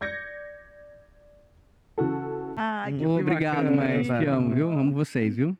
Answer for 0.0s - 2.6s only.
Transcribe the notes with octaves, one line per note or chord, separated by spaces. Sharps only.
D5 G6 G#6 A#6 C#7
C#3 E3 F#4 A4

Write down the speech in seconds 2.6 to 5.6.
Ai, que Obrigado, bacana. mãe. Te amo, viu? Amo vocês, viu?